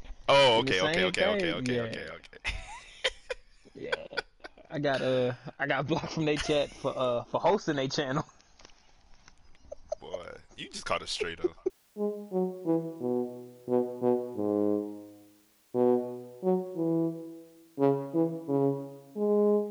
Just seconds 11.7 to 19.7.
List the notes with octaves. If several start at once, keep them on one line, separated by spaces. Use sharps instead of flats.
G#3
F#3
E3
B2
B2
B2
G#2
B2
F#3
E3
C#3
E3
C#3
G#3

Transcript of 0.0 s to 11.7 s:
Oh, In the okay, okay, same okay, okay, okay, yeah. okay, okay. yeah. I got, uh, I got blocked from their chat for, uh, for hosting their channel. Boy, you just caught it straight up.